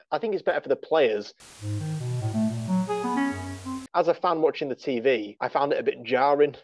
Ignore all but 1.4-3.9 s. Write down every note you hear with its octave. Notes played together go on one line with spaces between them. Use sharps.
G#2
D#3
B2
A2
A3
A#2
F#3
G#4
B3
C#4
F#2
C4